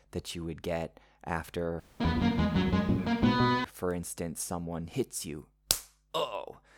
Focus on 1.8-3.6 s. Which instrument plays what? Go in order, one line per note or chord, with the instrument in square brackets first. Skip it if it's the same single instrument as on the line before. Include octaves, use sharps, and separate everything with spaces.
[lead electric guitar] A#3
[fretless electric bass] E2 [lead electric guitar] B3
[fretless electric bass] E2
[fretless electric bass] F#2 [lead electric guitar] A#3
[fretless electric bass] E2 [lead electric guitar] G#3
[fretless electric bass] F#2 [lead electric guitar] F#3
[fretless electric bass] E2
[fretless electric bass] F#2 [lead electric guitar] G#3
[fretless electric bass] F#2 A#2
[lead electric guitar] A#3
[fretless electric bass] G#2 B2 [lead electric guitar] B3
[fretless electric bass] B2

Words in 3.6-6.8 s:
for instance, someone hits you. Oh!